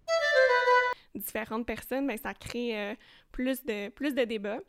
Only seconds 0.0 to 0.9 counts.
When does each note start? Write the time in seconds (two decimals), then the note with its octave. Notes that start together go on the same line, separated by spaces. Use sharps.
0.08 E5
0.20 D5
0.35 C5
0.48 B4
0.66 B4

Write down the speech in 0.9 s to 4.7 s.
différentes personnes, ben, ça crée euh, plus de, plus de débats.